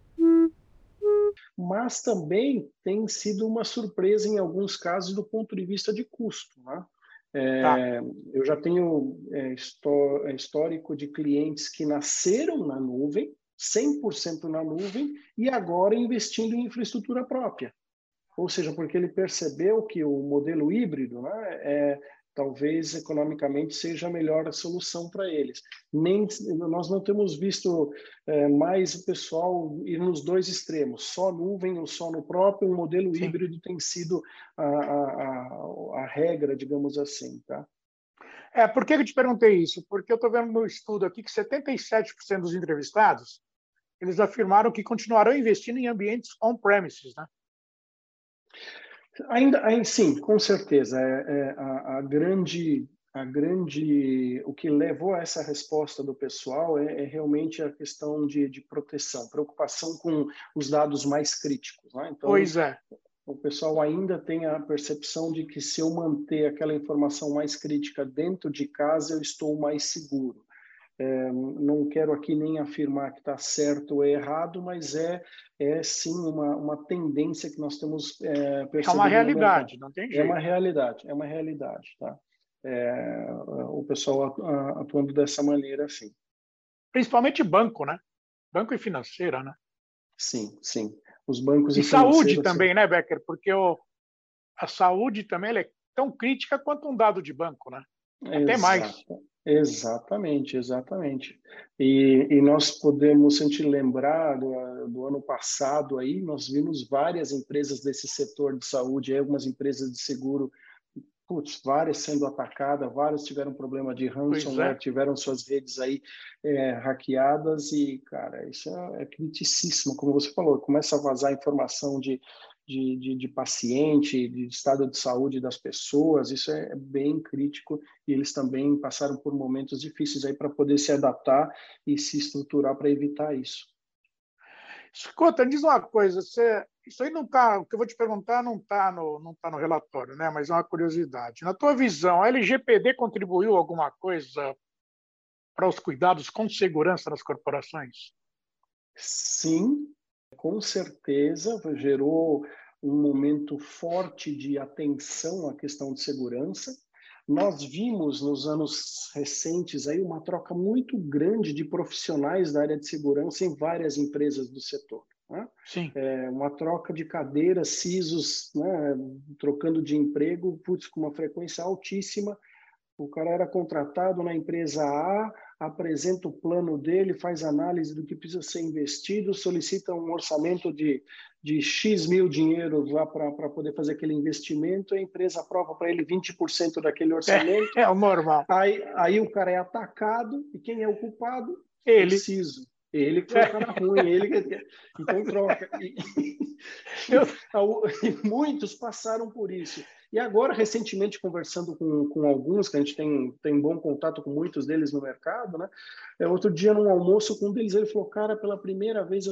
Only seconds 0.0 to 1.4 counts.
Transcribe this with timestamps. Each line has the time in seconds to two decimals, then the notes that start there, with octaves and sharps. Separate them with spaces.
0.19 E4
1.03 G#4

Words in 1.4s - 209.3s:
mas também tem sido uma surpresa em alguns casos do ponto de vista de custo. Né? É, tá. Eu já tenho é, histórico de clientes que nasceram na nuvem, 100% na nuvem e agora investindo em infraestrutura própria. Ou seja, porque ele percebeu que o modelo híbrido né, é, talvez economicamente seja a melhor solução para eles. Nem, nós não temos visto é, mais o pessoal ir nos dois extremos, só nuvem ou só no próprio, o modelo Sim. híbrido tem sido a, a, a, regra, digamos assim. Tá? É, por que eu te perguntei isso? Porque eu estou vendo no estudo aqui que 77% dos entrevistados eles afirmaram que continuarão investindo em ambientes on-premises, né? Ainda, sim, com certeza. É, é a, a, grande, a grande, o que levou a essa resposta do pessoal é, é realmente a questão de, de, proteção, preocupação com os dados mais críticos. Né? Então, pois é. O pessoal ainda tem a percepção de que se eu manter aquela informação mais crítica dentro de casa, eu estou mais seguro. É, não quero aqui nem afirmar que está certo ou errado, mas é, é sim uma, uma tendência que nós temos é, percebido. É uma realidade, não tem jeito. É uma realidade, é uma realidade, tá? É, o pessoal atuando dessa maneira, sim. Principalmente banco, né? Banco e financeira, né? Sim, sim. Os bancos e, e saúde também, sim. né, Becker? Porque o, a saúde também é tão crítica quanto um dado de banco, né? Até Exato. mais. Exatamente, exatamente. E, e, nós podemos, se a gente lembrar do, do, ano passado aí, nós vimos várias empresas desse setor de saúde, algumas empresas de seguro, putz, várias sendo atacadas, várias tiveram problema de ransomware, é. tiveram suas redes aí é, hackeadas e, cara, isso é, é criticíssimo, como você falou, começa a vazar informação de de, de, de, paciente, de estado de saúde das pessoas, isso é bem crítico e eles também passaram por momentos difíceis aí para poder se adaptar e se estruturar para evitar isso. Escuta, diz uma coisa, você, isso aí não está, o que eu vou te perguntar não está no, não tá no relatório, né? mas é uma curiosidade. Na tua visão, a LGPD contribuiu alguma coisa para os cuidados com segurança nas corporações? Sim, com certeza gerou um momento forte de atenção à questão de segurança. Nós vimos nos anos recentes aí uma troca muito grande de profissionais da área de segurança em várias empresas do setor. Né? Sim. É, uma troca de cadeiras, CISOs, né, trocando de emprego, putz, com uma frequência altíssima. O cara era contratado na empresa A, apresenta o plano dele, faz análise do que precisa ser investido, solicita um orçamento de, de X mil dinheiros lá para poder fazer aquele investimento, a empresa aprova para ele 20% daquele orçamento. É, é o normal. Aí, aí o cara é atacado, e quem é o culpado? Ele. Preciso. Ele que foi o cara ruim, ele que... Então troca. E, eu, muitos passaram por isso. E agora, recentemente, conversando com, com alguns, que a gente tem, tem bom contato com muitos deles no mercado, né? É, outro dia, num almoço com um deles, ele falou: Cara, pela primeira vez eu